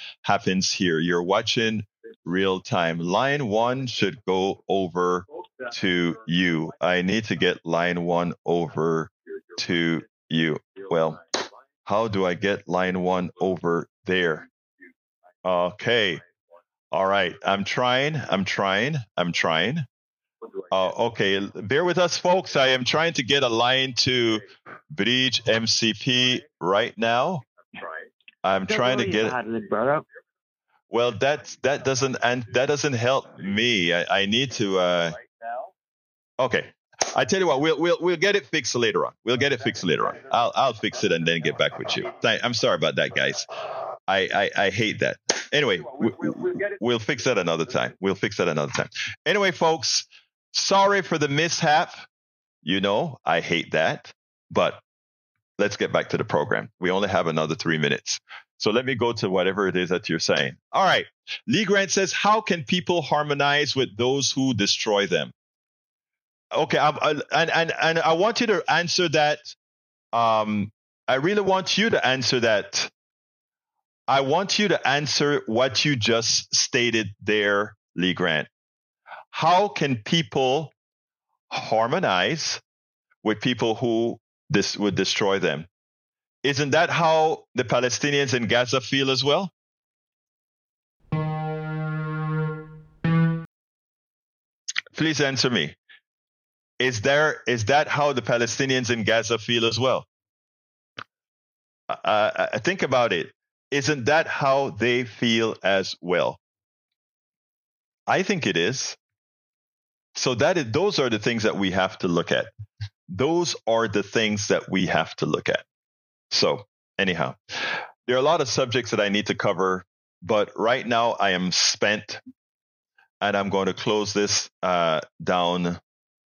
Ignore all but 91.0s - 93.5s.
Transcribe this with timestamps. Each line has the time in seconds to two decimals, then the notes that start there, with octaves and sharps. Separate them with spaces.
91.12 D#3
93.04 E3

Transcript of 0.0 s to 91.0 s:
happens here. You're watching real time. Line one should go over to you. I need to get line one over to you. Well, how do I get line one over there? Okay. All right. I'm trying. I'm trying. I'm trying. Uh, okay, bear with us, folks. I am trying to get a line to Bridge MCP right now. I'm trying to get it. Well, that that doesn't and that doesn't help me. I, I need to. Uh, okay, I tell you what, we'll we'll we'll get it fixed later on. We'll get it fixed later on. I'll I'll fix it and then get back with you. I'm sorry about that, guys. I I, I hate that. Anyway, we, we'll fix that another time. We'll fix that another time. Anyway, folks. Sorry for the mishap. You know, I hate that. But let's get back to the program. We only have another three minutes. So let me go to whatever it is that you're saying. All right. Lee Grant says, How can people harmonize with those who destroy them? Okay. I, I, and, and, and I want you to answer that. Um, I really want you to answer that. I want you to answer what you just stated there, Lee Grant. How can people harmonize with people who this would destroy them? Isn't that how the Palestinians in Gaza feel as well?